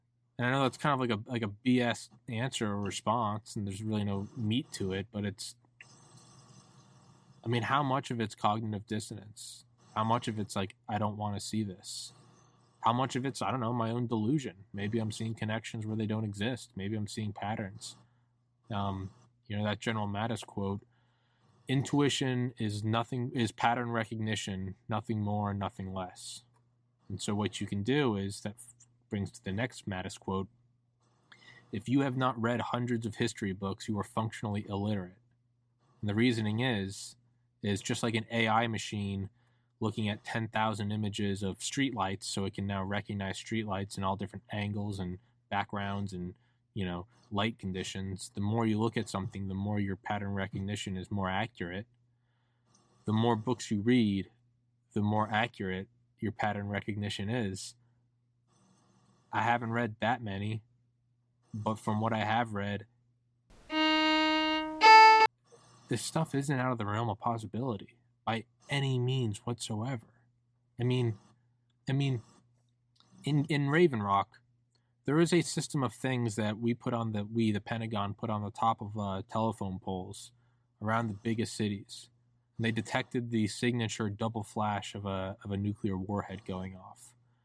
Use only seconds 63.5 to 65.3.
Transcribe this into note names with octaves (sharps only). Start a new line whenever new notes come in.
D#4
A4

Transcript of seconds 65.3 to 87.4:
this stuff isn't out of the realm of possibility by any means whatsoever. I mean I mean, in in Raven Rock, there is a system of things that we put on the we the Pentagon put on the top of uh, telephone poles around the biggest cities. And they detected the signature double flash of a of a nuclear warhead going off.